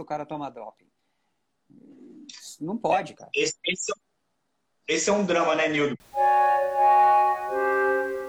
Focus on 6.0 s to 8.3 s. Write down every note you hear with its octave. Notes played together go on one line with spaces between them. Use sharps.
F#4 C#5 D5 G#5
F#4 D#5 G#5
C#4 G4 C5